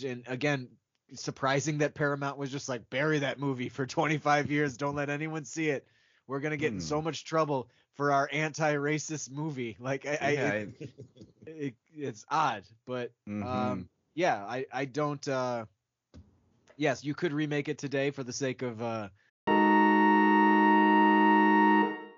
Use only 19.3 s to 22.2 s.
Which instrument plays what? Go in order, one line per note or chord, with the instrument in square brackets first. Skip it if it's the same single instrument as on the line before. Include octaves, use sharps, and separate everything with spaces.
[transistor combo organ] G#3 D#4 F#4 A4 A#4 A#5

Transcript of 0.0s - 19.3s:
And again, surprising that Paramount was just like bury that movie for 25 years. Don't let anyone see it. We're gonna get in Hmm. so much trouble for our anti-racist movie. Like I, I Yeah, it, it, it's odd, but Mhm. um, yeah, I I don't. Uh, yes, you could remake it today for the sake of uh,